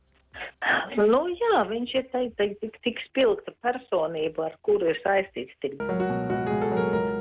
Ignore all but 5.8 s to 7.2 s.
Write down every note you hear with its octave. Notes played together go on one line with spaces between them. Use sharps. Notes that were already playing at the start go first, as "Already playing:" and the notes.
Already playing: C#2 A#4
F#3
F#4
B2
C#2 F#4
C#2 G#4
A4
F#3 A#4
C#2 A#4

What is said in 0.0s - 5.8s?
Nu, jā, viņš ir teikt, teikt, tik, tik spilgta personība, ar kuru ir saistīts tik